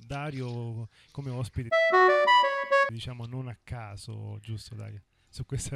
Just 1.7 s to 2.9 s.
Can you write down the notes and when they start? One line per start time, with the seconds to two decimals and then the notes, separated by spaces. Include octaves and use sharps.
1.72 E5
1.93 F#4
2.08 D5
2.27 B5
2.44 C#5
2.71 C#5